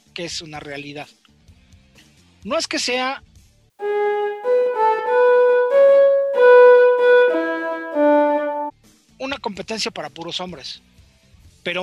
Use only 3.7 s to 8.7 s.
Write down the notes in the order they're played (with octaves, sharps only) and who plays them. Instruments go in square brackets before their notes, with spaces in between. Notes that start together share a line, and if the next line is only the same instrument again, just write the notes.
[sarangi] G#4
B4
A4
B4
C#5
B4
B4
E4
D4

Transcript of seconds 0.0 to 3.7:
que es una realidad. No es que sea